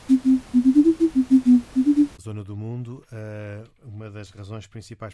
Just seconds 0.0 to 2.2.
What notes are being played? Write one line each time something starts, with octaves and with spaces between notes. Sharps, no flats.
C4
C4
B3
C4
D4
E4
E4
C4
C4
B3
C4
D4
D4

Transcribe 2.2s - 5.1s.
zona do mundo, uma das razões principais